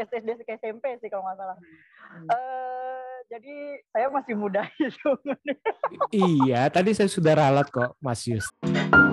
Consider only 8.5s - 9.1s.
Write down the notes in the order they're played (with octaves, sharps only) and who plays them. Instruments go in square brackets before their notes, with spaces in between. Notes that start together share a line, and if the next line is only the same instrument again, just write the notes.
[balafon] D#3 G3 C4 F4
[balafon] D3 G3 C4 [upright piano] F6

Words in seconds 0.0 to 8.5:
SD ke SMP sih kalau nggak salah hmm. uh, jadi saya masih muda itu. iya, tadi saya sudah ralat kok, Mas Yus.